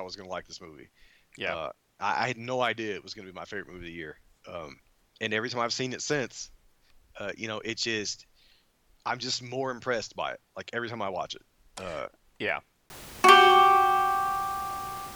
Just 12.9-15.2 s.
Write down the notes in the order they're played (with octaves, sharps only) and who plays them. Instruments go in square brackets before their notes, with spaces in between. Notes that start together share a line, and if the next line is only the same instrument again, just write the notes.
[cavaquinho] F#4 G4